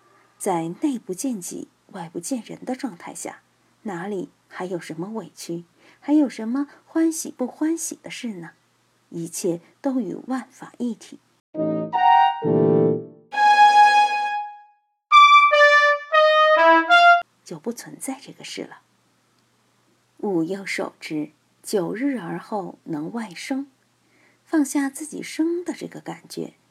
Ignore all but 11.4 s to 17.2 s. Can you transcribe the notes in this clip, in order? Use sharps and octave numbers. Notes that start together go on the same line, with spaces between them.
A1 D#4
F#5 G5 A#5
A#2 D3 E3 G3 A3 A4
G#5
D6
D5
D#5
E4
F5